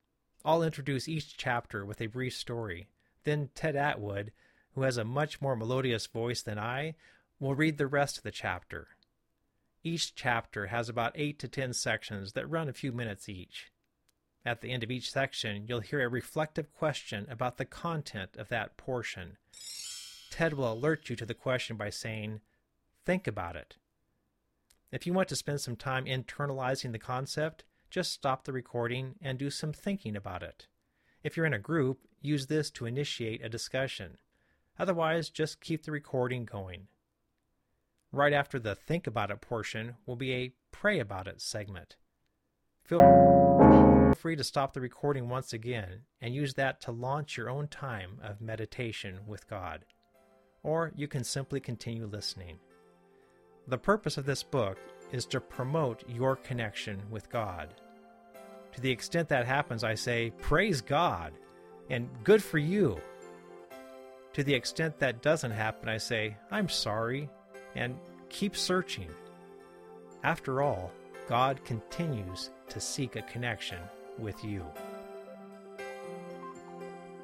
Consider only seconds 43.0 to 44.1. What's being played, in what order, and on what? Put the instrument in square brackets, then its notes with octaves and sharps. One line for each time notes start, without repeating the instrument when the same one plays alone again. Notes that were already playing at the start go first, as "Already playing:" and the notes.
Already playing: [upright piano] F2 C#3 G3 C4 [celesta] C#5 F5
[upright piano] D#2 C#3 G#3 C4 D#4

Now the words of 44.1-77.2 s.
free to stop the recording once again and use that to launch your own time of meditation with God. Or you can simply continue listening. The purpose of this book is to promote your connection with God. To the extent that happens, I say, Praise God and good for you. To the extent that doesn't happen, I say, I'm sorry and keep searching. After all, God continues to seek a connection with you.